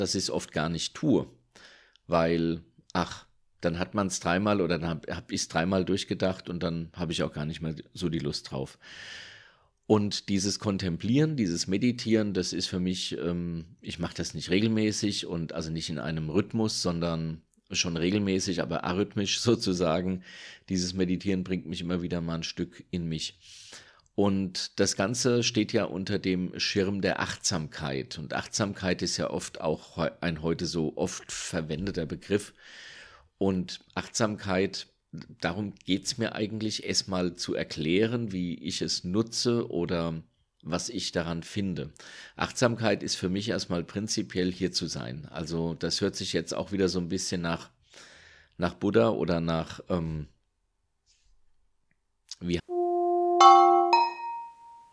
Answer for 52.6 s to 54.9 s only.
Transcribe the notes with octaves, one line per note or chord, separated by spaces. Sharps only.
F4
G5 C#6 E6
A#5